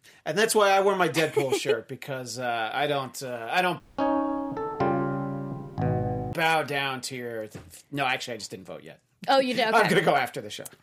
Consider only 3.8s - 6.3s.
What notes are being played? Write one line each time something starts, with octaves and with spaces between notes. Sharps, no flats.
C#4 D#4 C#5
A4
C#3 G3 F4 G4
G#1 B2